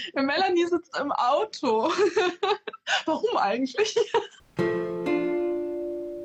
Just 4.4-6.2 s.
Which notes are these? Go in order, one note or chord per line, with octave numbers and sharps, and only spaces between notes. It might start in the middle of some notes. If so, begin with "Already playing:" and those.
F3 A3
D4 F4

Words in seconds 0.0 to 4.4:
Melanie sitzt im Auto. Warum eigentlich?